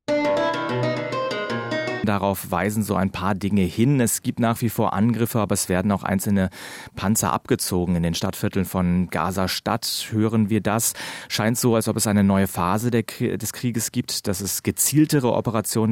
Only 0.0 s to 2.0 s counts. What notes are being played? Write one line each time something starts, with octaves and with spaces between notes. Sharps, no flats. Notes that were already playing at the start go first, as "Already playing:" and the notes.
D4
G2
E4
D#3
B2
D#4
D3
C5
G#3
A#2
D#4
F#4